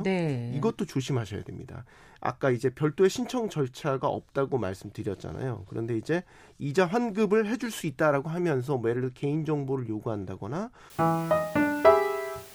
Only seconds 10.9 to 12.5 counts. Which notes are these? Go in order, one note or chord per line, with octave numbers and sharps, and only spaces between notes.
E3
D#5
D4
G4 G#4 E5 B5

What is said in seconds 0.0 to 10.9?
네. 이것도 조심하셔야 됩니다. 아까 이제 별도의 신청 절차가 없다고 말씀드렸잖아요. 그런데 이제 이자 환급을 해줄 수 있다라고 하면서 뭐 예를 들어 개인 정보를 요구한다거나